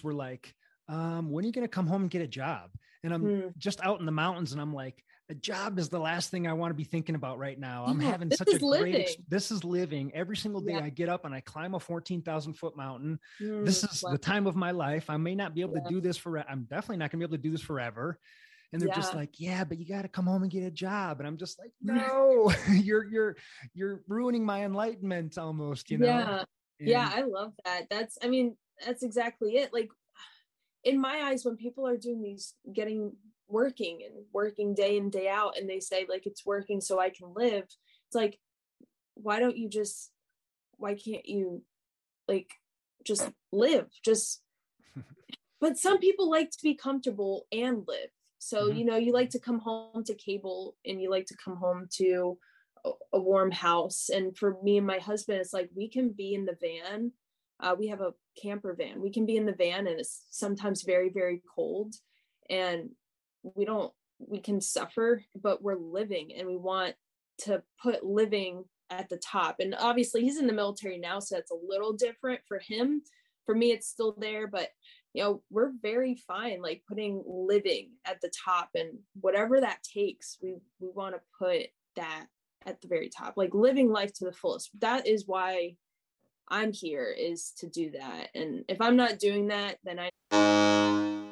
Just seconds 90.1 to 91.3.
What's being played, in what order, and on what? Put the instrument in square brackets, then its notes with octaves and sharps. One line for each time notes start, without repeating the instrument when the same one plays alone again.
[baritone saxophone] G#2